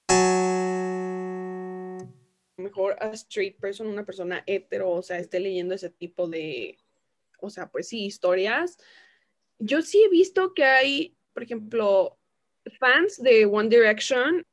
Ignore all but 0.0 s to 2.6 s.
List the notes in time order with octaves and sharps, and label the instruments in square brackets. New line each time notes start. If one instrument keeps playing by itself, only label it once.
[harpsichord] F#3 G#5 A5